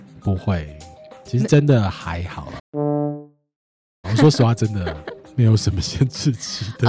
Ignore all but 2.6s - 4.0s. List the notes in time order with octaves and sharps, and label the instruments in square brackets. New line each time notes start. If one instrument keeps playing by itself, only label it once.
[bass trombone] D3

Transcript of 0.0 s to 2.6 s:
不会，其实真的还好。